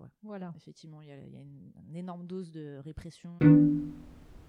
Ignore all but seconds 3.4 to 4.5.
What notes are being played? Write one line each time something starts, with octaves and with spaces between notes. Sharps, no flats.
D#3 E3 B3 D4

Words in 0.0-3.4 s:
Ouais. Voilà. Effectivement, il y a, une, énorme dose de répression.